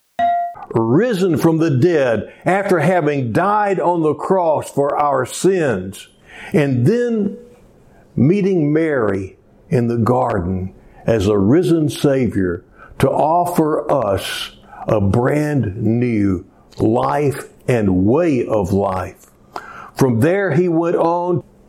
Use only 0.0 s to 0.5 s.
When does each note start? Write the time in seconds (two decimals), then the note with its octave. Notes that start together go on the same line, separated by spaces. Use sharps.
0.19 F5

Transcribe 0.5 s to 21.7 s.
risen from the dead after having died on the cross for our sins, and then meeting Mary in the garden as a risen Savior to offer us a brand new life and way of life. From there, he went on,